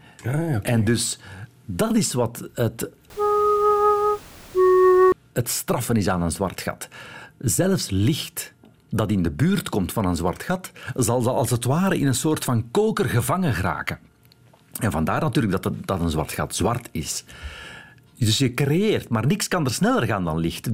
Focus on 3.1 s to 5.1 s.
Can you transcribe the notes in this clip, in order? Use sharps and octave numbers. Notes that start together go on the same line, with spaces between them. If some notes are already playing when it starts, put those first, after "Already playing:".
G#4
F#4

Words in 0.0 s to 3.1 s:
Ja, ja, oké. En dus dat is wat het,